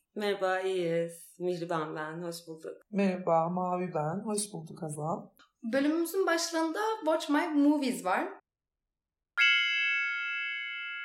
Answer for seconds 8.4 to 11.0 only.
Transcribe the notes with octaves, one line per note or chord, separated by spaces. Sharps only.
F6 G#6 C7 C#7 E7 F#7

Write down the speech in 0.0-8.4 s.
Merhaba, iyiyiz. Mihriban ben, hoş bulduk. Merhaba, Mavi ben. Hoş bulduk Hazal. Bölümümüzün başlığında Watch My Movies var.